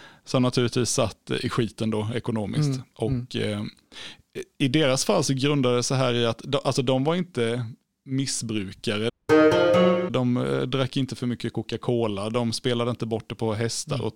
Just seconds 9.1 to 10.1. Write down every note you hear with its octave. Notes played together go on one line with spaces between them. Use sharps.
D#3
F3
F#3